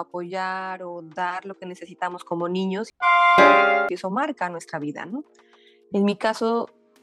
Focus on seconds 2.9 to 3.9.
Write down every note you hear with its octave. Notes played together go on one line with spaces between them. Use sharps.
F5 C6 D6
G#3 C#4 G4 D5